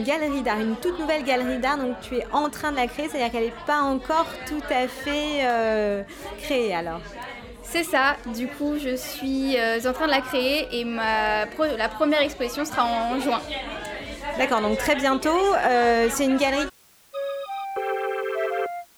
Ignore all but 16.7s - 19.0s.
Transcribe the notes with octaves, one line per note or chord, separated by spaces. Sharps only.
C#5 D#6
G5
G4 A4 C5
E5
F5